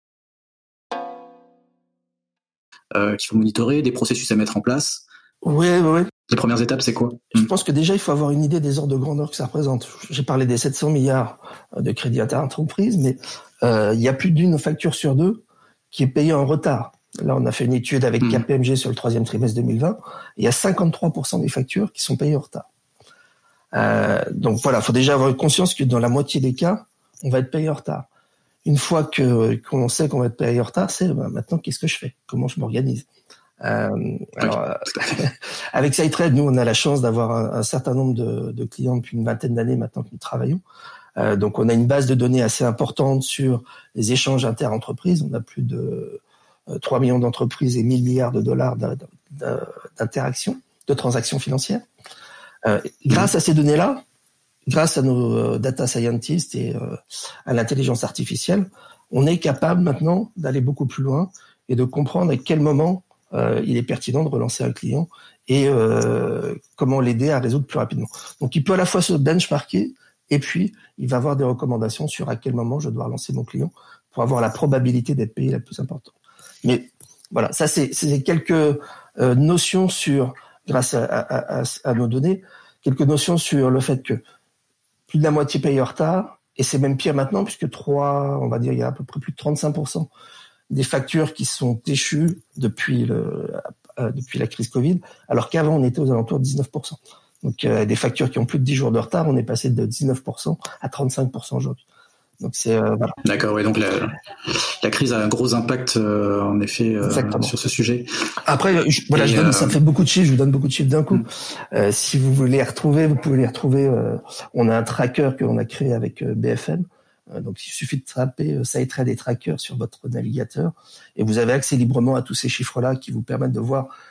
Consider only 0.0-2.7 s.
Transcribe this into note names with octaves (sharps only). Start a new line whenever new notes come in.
F3 B3 C#4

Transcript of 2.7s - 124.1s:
euh, qu'il faut monitorer, des processus à mettre en place? Oui, oui. Les premières étapes, c'est quoi? Je pense que déjà, il faut avoir une idée des ordres de grandeur que ça représente. J'ai parlé des 700 milliards de crédits inter-entreprises, mais euh, il y a plus d'une facture sur deux qui est payée en retard. Là, on a fait une étude avec hmm. KPMG sur le troisième trimestre 2020. Il y a 53% des factures qui sont payées en retard. Euh, donc voilà, il faut déjà avoir conscience que dans la moitié des cas, on va être payé en retard. Une fois que qu'on sait qu'on va être payé en retard, c'est bah, maintenant qu'est-ce que je fais? Comment je m'organise? Euh, alors, euh, avec SideTrade, nous, on a la chance d'avoir un, certain nombre de, de, clients depuis une vingtaine d'années maintenant que nous travaillons. Euh, donc on a une base de données assez importante sur les échanges inter-entreprises. On a plus de 3 euh, millions d'entreprises et 1000 milliards de dollars d'interactions, de transactions financières. Euh, grâce à ces données-là, grâce à nos data scientists et à l'intelligence artificielle, on est capable maintenant d'aller beaucoup plus loin et de comprendre à quel moment il est pertinent de relancer un client et comment l'aider à résoudre plus rapidement. Donc il peut à la fois se benchmarker, et puis, il va avoir des recommandations sur à quel moment je dois relancer mon client pour avoir la probabilité d'être payé la plus importante. Mais voilà, ça c'est quelques euh, notions sur, grâce à, nos données, quelques notions sur le fait que plus de la moitié paye en retard, et c'est même pire maintenant puisque trois, on va dire, il y a à peu près plus de 35% des factures qui sont échues euh, depuis la crise Covid, alors qu'avant on était aux alentours de 19%. Donc euh, des factures qui ont plus de 10 jours de retard, on est passé de 19% à 35% aujourd'hui. Donc c'est euh, voilà. D'accord, oui. Donc la, la, crise a un gros impact euh, en effet euh, sur ce sujet. Après, je, voilà, je donne, ça fait beaucoup de chiffres. Je vous donne beaucoup de chiffres d'un coup. Mm. si vous voulez les retrouver, vous pouvez les retrouver. on a un tracker que l'on a créé avec BFM. donc il suffit de taper SiteTrade et Tracker sur votre navigateur et vous avez accès librement à tous ces chiffres-là qui vous permettent de voir